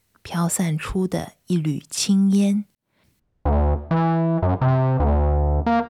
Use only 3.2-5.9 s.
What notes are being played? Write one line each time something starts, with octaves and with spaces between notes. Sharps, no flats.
D2
E3
F#2
C3
D2
A#3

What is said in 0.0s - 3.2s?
飘散出的一缕青烟，